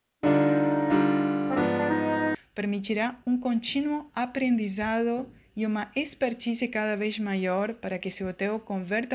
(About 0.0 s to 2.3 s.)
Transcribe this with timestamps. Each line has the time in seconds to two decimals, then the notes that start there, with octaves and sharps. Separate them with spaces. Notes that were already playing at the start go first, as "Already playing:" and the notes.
0.23 D3 G3 D4 D#4 F4
0.90 D3 G3 D4 F4
1.50 C4
1.56 G#2 F3 B3 D4
1.78 D4
1.89 D#4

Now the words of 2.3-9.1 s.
permitirá um contínuo aprendizado e uma expertise cada vez maior para que seu hotel converta